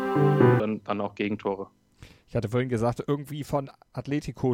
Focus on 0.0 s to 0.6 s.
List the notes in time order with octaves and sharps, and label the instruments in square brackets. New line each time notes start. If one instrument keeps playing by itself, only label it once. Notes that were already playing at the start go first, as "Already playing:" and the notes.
Already playing: [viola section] G3 C4 G4
[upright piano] D3
B2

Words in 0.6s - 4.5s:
dann, dann auch Gegentore. Ich hatte vorhin gesagt, irgendwie von Atletico